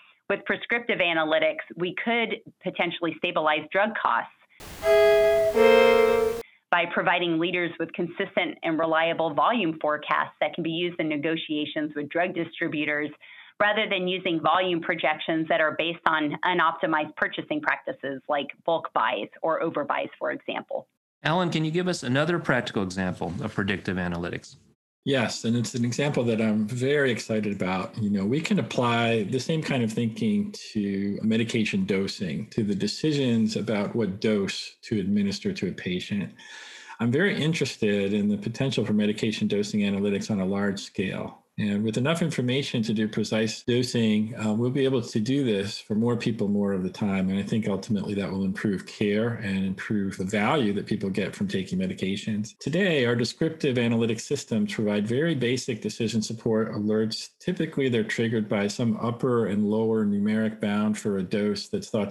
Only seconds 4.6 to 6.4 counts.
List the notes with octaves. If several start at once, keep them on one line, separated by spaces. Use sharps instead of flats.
G#4 E5
A#3 A4 C5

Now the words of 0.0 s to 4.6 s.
With prescriptive analytics, we could potentially stabilize drug costs